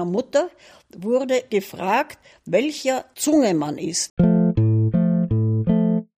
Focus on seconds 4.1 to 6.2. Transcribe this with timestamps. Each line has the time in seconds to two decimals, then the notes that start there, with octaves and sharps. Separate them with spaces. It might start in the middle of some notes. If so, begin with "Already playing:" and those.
4.19 F3 A3
4.57 A2
4.94 F3 A3
5.31 A2
5.67 F3 A3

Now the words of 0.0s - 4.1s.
Mutter, wurde gefragt, welcher Zunge man ist,